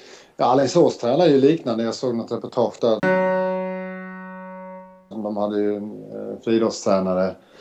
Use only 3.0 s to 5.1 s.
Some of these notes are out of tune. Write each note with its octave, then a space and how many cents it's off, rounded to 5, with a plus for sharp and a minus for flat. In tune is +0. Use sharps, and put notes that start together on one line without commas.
F#3 +10